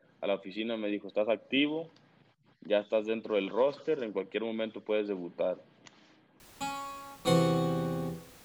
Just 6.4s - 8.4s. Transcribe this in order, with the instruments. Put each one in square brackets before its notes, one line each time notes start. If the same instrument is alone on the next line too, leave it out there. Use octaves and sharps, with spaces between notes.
[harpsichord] C#4
E2 C3 F#4 F#5 C6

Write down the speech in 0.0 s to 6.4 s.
a la oficina, me dijo, estás activo, ya estás dentro del roster, en cualquier momento puedes debutar.